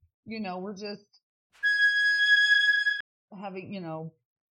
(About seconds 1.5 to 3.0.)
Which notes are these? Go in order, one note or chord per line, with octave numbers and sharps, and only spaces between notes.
G#6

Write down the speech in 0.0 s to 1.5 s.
you know, we're just